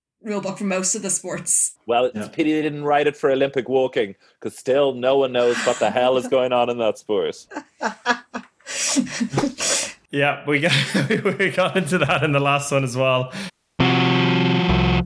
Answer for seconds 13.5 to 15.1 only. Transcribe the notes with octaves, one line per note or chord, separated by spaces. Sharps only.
C3 F3 F#4
C2